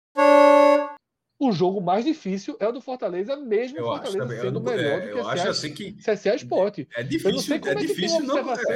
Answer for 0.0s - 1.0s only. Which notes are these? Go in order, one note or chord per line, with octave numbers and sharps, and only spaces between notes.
D4 C#5